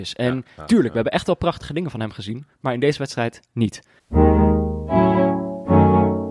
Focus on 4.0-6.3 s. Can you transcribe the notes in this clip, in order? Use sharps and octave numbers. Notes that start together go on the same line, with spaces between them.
D#2 D#3 G#3
A2 F#3 C#4 E4
F#2 D#3 F#3 A3 C#4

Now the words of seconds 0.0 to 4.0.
is. En Ja. Tuurlijk, we hebben echt wel prachtige dingen van hem gezien. Maar in deze wedstrijd niet.